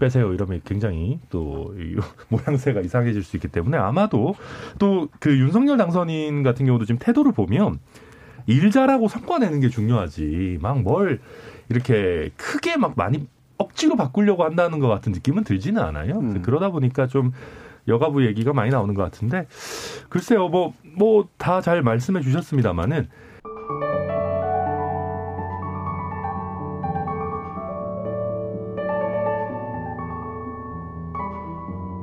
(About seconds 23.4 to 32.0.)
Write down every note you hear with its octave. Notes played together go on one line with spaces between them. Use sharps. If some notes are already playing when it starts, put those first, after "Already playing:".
A3 D6
D6
D3 C#6
D5
F#2 D5
E5
F#2
E5
A3 F#5
G5
D3 A5
B5
F#2 G5
F#2 A5
G5
F#3 A5
B5
D3 C#6
D6
E2 C#6
B5
A3 A5
G5
F#3
D3
E2 G5
G5
A3 C#6
D6
A3 C#6
D6
F#3 E5
D5
A2
C#5
A2 D5
A3
F#3
A2 D5
A5
A2 C#5
D5
A3 A5
B2
E2 A5
G5
E2 C#6
C#6
A3 C#6
B2
E2
E2
C#6
G3 B5
E3
F#2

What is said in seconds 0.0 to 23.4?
빼세요 이러면 굉장히 또 모양새가 이상해질 수 있기 때문에 아마도 또 그 윤석열 당선인 같은 경우도 지금 태도를 보면 일 잘하고 성과 내는 게 중요하지 막 뭘 이렇게 크게 막 많이 억지로 바꾸려고 한다는 것 같은 느낌은 들지는 않아요. 음. 그러다 보니까 좀 여가부 얘기가 많이 나오는 것 같은데 글쎄요 뭐 뭐 다 잘 말씀해 주셨습니다마는